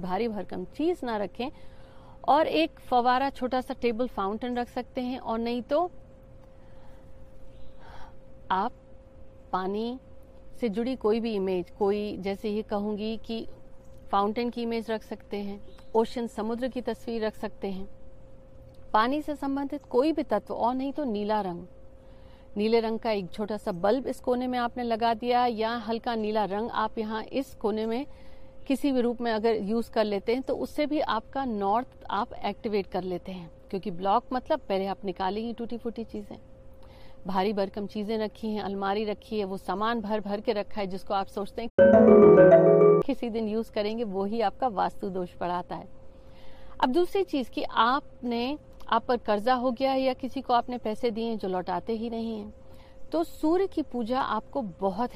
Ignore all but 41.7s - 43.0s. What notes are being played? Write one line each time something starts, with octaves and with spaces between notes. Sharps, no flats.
G#3 A#3 C#5
A3 B3 E5
F#3 G#3 G#4
E3 F#3 G#4
E3 F#3 C#5
E5
G#4
G#4